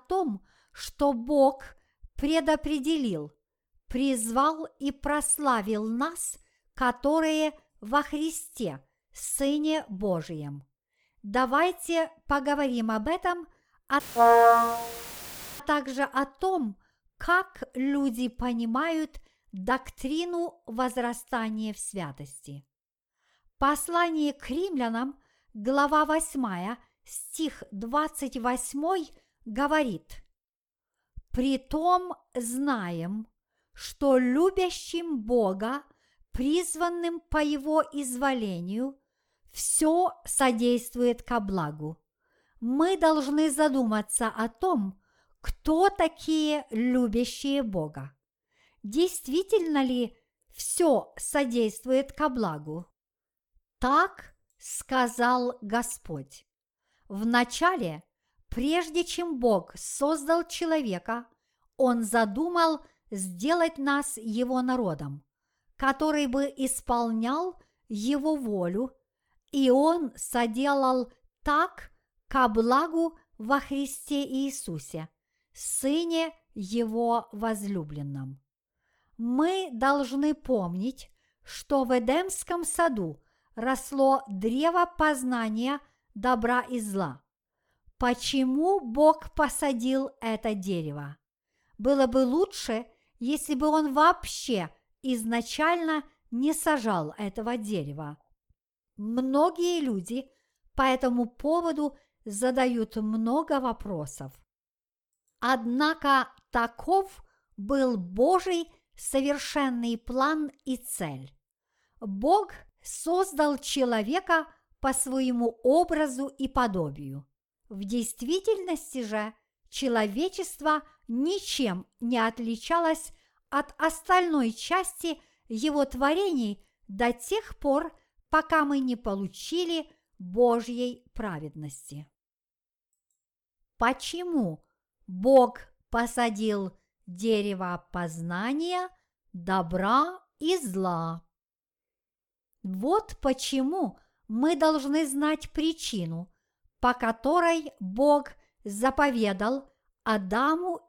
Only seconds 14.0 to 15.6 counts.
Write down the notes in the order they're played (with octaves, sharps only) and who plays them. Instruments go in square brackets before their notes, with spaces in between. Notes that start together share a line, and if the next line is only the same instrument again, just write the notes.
[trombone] A#3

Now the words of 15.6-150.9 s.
также о том, как люди понимают доктрину возрастания в святости. Послание к римлянам, глава 8, стих 28 говорит «Притом знаем, что любящим Бога, призванным по Его изволению, все содействует ко благу. Мы должны задуматься о том, кто такие любящие Бога. Действительно ли все содействует ко благу? Так сказал Господь. Вначале, прежде чем Бог создал человека, Он задумал сделать нас Его народом, который бы исполнял Его волю, и Он соделал так ко благу во Христе Иисусе, Сыне Его возлюбленном. Мы должны помнить, что в Эдемском саду росло древо познания добра и зла. Почему Бог посадил это дерево? Было бы лучше, если бы он вообще изначально не сажал этого дерева. Многие люди по этому поводу задают много вопросов. Однако таков был Божий совершенный план и цель. Бог создал человека по своему образу и подобию. В действительности же человечество ничем не отличалось от остальной части его творений до тех пор, пока мы не получили Божьей праведности. Почему Бог посадил дерево познания добра и зла? Вот почему мы должны знать причину, по которой Бог заповедал Адаму